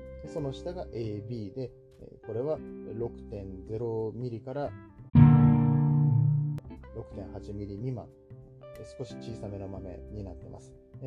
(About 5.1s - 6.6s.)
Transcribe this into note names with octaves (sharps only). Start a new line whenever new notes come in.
A#2 D3 A#3